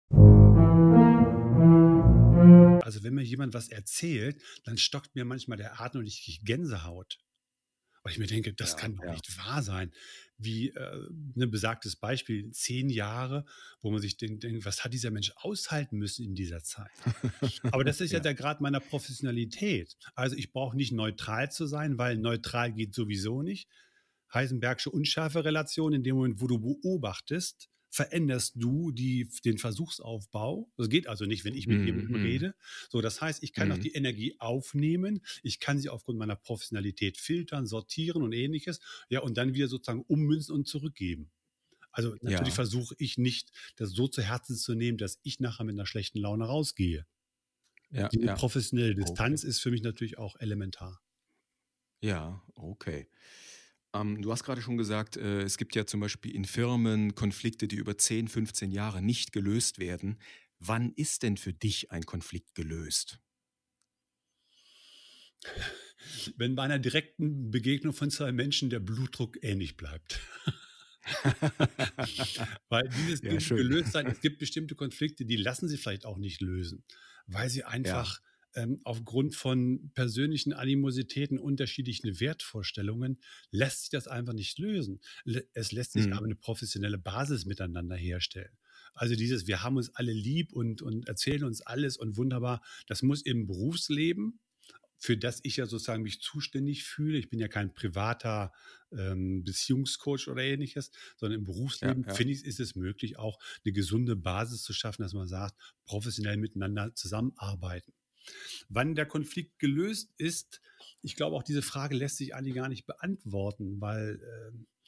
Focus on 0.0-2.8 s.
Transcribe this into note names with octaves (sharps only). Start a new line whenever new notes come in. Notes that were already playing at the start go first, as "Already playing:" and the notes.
G#1
E3
A#3
A#2
E3
A#1
F3